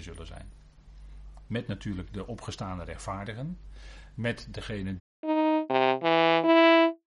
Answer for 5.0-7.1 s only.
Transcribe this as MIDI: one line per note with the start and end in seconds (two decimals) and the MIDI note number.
5.25 5.59 63
5.70 5.92 48
6.03 6.39 52
6.44 6.86 64